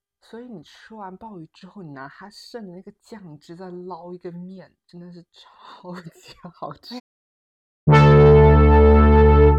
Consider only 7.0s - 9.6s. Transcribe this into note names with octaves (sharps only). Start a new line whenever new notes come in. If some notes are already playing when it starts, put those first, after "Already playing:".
D2 A4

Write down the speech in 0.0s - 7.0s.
所以你吃完鲍鱼之后，你拿它剩的那个酱汁再捞一个面，真的是超级 好吃哎。